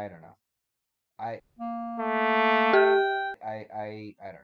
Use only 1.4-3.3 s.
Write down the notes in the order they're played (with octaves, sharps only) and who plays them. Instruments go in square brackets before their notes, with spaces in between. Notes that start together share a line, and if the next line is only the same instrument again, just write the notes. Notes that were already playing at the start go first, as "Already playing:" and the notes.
[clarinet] A#3
[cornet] A3
[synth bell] G4 [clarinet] G5